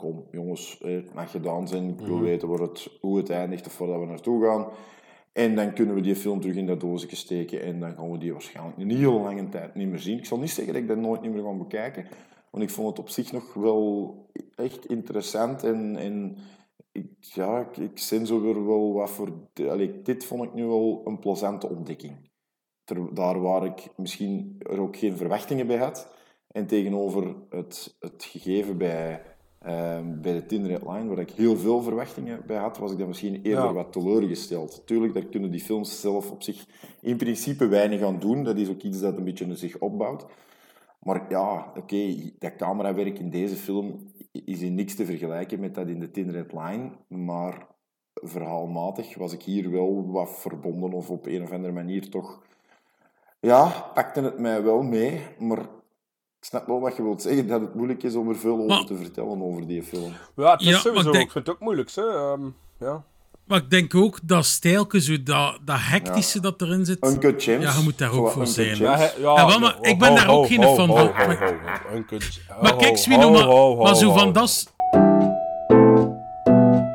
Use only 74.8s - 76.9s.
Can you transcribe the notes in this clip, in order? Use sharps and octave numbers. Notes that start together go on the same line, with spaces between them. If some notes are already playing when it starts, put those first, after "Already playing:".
Already playing: F#5
E3 G3 D4 G4 E5
B2 A3 C4 E4 A4
B2 G3 B3 E5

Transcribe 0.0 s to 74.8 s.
Kom, jongens, het mag gedaan zijn. Ik wil Mhm. weten waar het, hoe het eindigt of waar we naartoe gaan. En dan kunnen we die film terug in dat doosje steken. En dan gaan we die waarschijnlijk een heel lange tijd niet meer zien. Ik zal niet zeggen dat ik dat nooit niet meer ga bekijken. Want ik vond het op zich nog wel echt interessant. En, en ik, ja, ik, ik zin zo weer wel wat voor... Allee, dit vond ik nu wel een plezante ontdekking. Ter- daar waar ik misschien er ook geen verwachtingen bij had. En tegenover het, het gegeven bij, ehm, bij de Tin Red Line, waar ik heel veel verwachtingen bij had, was ik dan misschien eerder Ja. wat teleurgesteld. Tuurlijk, daar kunnen die films zelf op zich in principe weinig aan doen. Dat is ook iets dat een beetje zich opbouwt. Maar ja, oké, dat camerawerk in deze film is in niks te vergelijken met dat in de Tin Red Line. Maar verhaalmatig was ik hier wel wat verbonden of op een of andere manier toch... Ja, pakte het mij wel mee, maar ik snap wel wat je wilt zeggen, dat het moeilijk is om er veel over Maar- te vertellen over die film. Ja, het is Ja, sowieso... ik denk- Ik vind het ook moeilijk, hè. Ehm, ja. Maar ik denk ook dat stijlke, zo dat, dat hectische dat erin zit. Uncut Gems. Ja, je moet daar ook voor zijn. Ja, hij- ja, Ja, wel, maar ik ben daar ook geen fan van. Ho, ho, Maar- ho, ho. Uncut- Maar ho, kijk, Swino, maar, maar zo van dat...